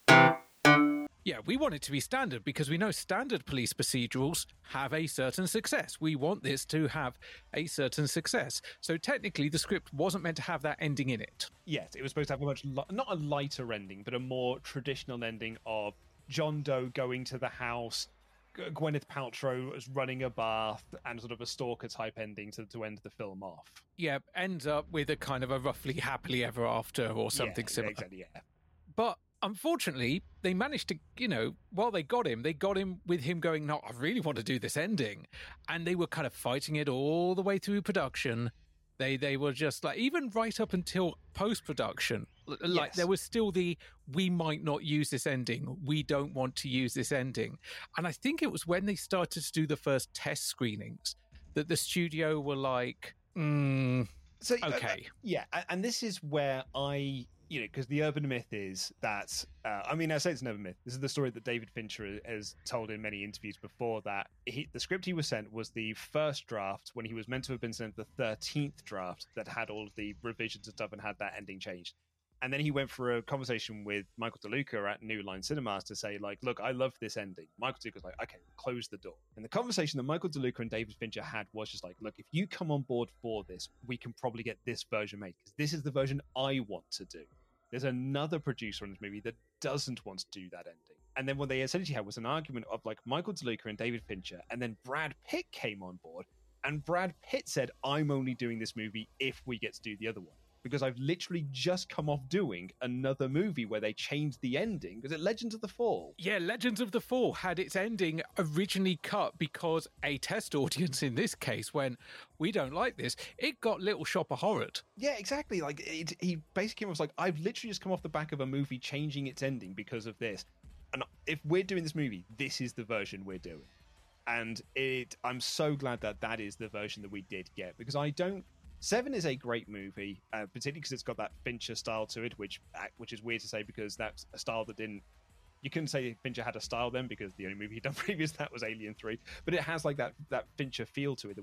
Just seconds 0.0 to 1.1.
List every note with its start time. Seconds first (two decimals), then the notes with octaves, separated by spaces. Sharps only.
0.08 C3 E3
0.65 D3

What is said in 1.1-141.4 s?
Yeah, we want it to be standard because we know standard police procedurals have a certain success. We want this to have a certain success. So technically, the script wasn't meant to have that ending in it. Yes, it was supposed to have a much li- not a lighter ending, but a more traditional ending of John Doe going to the house, Gwyneth Paltrow is running a bath, and sort of a stalker type ending to, to end the film off. Yeah, ends up with a kind of a roughly happily ever after or something Yeah, similar. Exactly. Yeah. But unfortunately, they managed to, you know, while they got him, they got him with him going, No, I really want to do this ending. And they were kind of fighting it all the way through production. They they were just like even right up until post production, like Yes. there was still the we might not use this ending. We don't want to use this ending. And I think it was when they started to do the first test screenings that the studio were like, mm, So uh, okay. uh, yeah, and this is where I, you know, because the urban myth is that. Uh, I mean, I say it's an urban myth. This is the story that David Fincher has told in many interviews before. That he, the script he was sent was the first draft when he was meant to have been sent the thirteenth draft that had all of the revisions and stuff and had that ending changed. And then he went for a conversation with Michael DeLuca at New Line Cinemas to say, like, look, I love this ending. Michael DeLuca's like, okay, close the door. And the conversation that Michael DeLuca and David Fincher had was just like, look, if you come on board for this, we can probably get this version made because this is the version I want to do. There's another producer on this movie that doesn't want to do that ending. And then what they essentially had was an argument of like Michael DeLuca and David Fincher, and then Brad Pitt came on board, and Brad Pitt said, I'm only doing this movie if we get to do the other one. Because I've literally just come off doing another movie where they changed the ending. Was it Legends of the Fall? Yeah, Legends of the Fall had its ending originally cut because a test audience in this case, went, we don't like this, it got Little Shop of Horror. Yeah, exactly. Like it, he basically was like, I've literally just come off the back of a movie changing its ending because of this. And if we're doing this movie, this is the version we're doing. And it, I'm so glad that that is the version that we did get because I don't Seven is a great movie, uh, particularly because it's got that Fincher style to it, which uh, which is weird to say because that's a style that didn't. You couldn't say Fincher had a style then because the only movie he'd done previous that was Alien Three, but it has like that that Fincher feel to it that